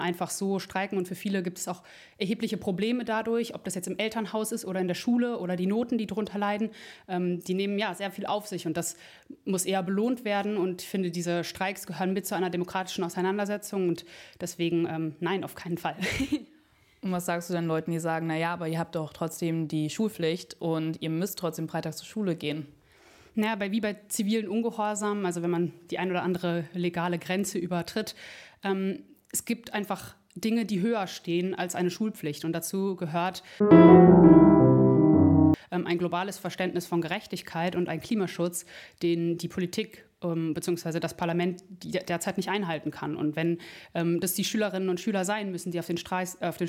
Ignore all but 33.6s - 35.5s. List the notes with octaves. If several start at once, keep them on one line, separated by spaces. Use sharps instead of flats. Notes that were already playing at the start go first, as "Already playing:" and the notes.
Already playing: G#3
F3 E4
F3 F#4
C2
D#3 E4
G3
C3
G3
D#3
F#2
D#3